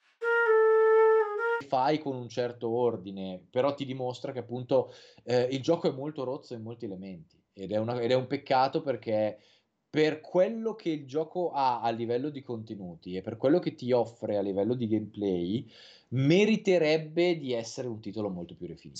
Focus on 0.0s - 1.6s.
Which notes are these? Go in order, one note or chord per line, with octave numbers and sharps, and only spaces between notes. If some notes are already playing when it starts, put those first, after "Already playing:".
A#4
A4
G#4
A#4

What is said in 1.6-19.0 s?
fai con un certo ordine però ti dimostra che appunto eh, il gioco è molto rozzo in molti elementi ed è, una, ed è un peccato perché per quello che il gioco ha a livello di contenuti e per quello che ti offre a livello di gameplay, meriterebbe di essere un titolo molto più rifinito.